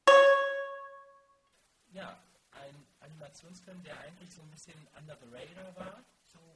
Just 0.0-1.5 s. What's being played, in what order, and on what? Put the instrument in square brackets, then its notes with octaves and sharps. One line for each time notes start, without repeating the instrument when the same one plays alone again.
[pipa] C#5